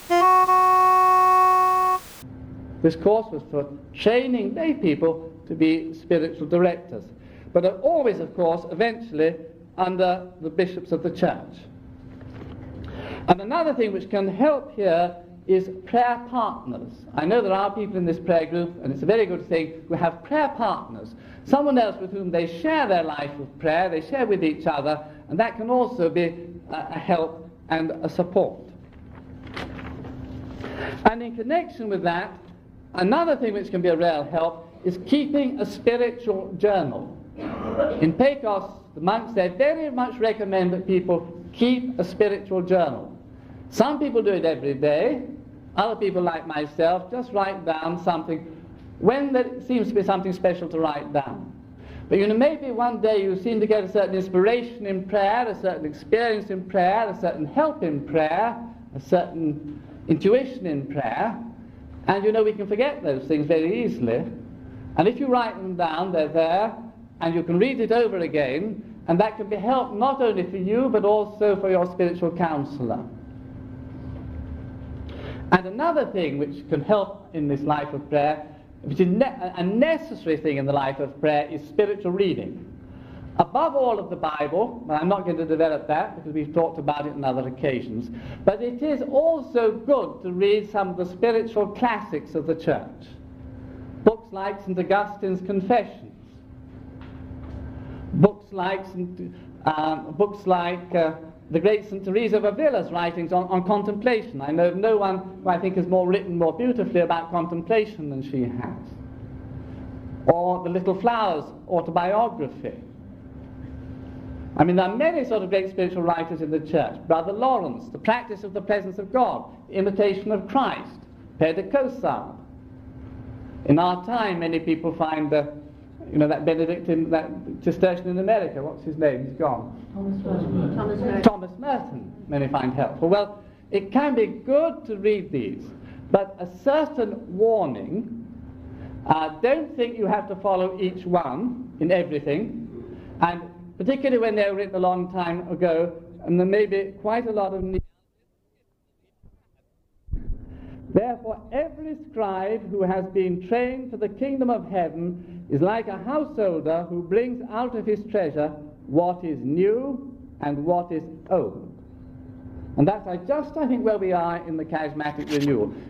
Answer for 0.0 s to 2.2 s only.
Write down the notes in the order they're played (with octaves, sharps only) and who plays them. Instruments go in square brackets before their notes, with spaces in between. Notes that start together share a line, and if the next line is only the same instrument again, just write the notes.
[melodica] F4
F#4
F#4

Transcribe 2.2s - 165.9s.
This course was for training lay people to be spiritual directors. But always, of course, eventually under the bishops of the church. And another thing which can help here is prayer partners. I know there are people in this prayer group, and it's a very good thing, who have prayer partners. Someone else with whom they share their life of prayer, they share with each other, and that can also be a help and a support. And in connection with that, Another thing which can be a real help is keeping a spiritual journal. In Pecos, the monks there very much recommend that people keep a spiritual journal. Some people do it every day. Other people, like myself, just write down something when there seems to be something special to write down. But you know, maybe one day you seem to get a certain inspiration in prayer, a certain experience in prayer, a certain help in prayer, a certain intuition in prayer, and you know, we can forget those things very easily. And if you write them down, they're there, and you can read it over again, and that can be help not only for you, but also for your spiritual counselor. And another thing which can help in this life of prayer, which is ne- a necessary thing in the life of prayer, is spiritual reading. Above all of the Bible, and I'm not going to develop that because we've talked about it on other occasions, but it is also good to read some of the spiritual classics of the church. Books like St. Augustine's Confessions, books like, St. Um, books like uh, the great St. Teresa of Avila's writings on, on contemplation. I know of no one who I think has more written more beautifully about contemplation than she has. Or the Little Flowers autobiography I mean, there are many sort of great spiritual writers in the church. Brother Lawrence, The Practice of the Presence of God, The Imitation of Christ, Père. In our time, many people find the, you know, that Benedictine, that Cistercian in America, what's his name? He's gone. Thomas Merton. Thomas Merton. Thomas Merton, many find helpful. Well, it can be good to read these, but a certain warning. Uh, don't think you have to follow each one in everything, and particularly when they were written a long time ago, and there may be quite a lot of need. Therefore, every scribe who has been trained for the kingdom of heaven is like a householder who brings out of his treasure what is new and what is old. And that's just, I think, where we are in the charismatic renewal.